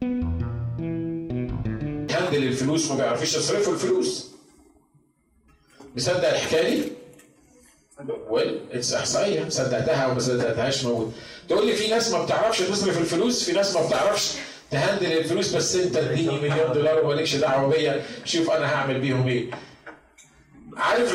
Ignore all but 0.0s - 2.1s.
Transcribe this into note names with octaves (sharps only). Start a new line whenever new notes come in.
B3
E2
A#2
E3
B2
G#1
A2
D3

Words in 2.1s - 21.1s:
handle الفلوس، ما بيعرفوش يصرفوا الفلوس. مصدق الحكاية دي؟ well it's احصائيه صدقتها أو ما صدقتهاش موجود. تقول لي في ناس ما بتعرفش تصرف الفلوس، في ناس ما بتعرفش ت handle الفلوس بس انت اديني مليون دولار ومالكش دعوة بيا شوف أنا هعمل بيهم إيه عارف